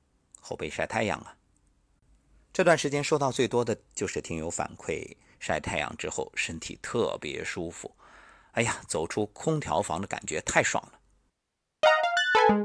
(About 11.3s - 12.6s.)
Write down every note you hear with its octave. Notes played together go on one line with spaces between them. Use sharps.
D#5 F5 F#5 A#5
F5
F#6 A6
A4 B4 G#5
G#3